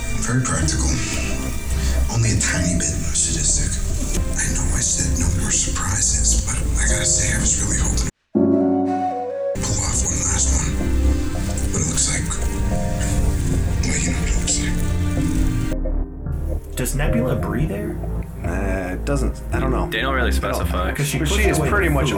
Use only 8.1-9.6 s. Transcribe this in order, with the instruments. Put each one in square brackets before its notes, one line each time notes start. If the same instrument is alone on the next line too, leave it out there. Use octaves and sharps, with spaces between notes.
[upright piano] G2 F#3 C#4 [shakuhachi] E5
[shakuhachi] E5
F#5
F#5
B4
C#5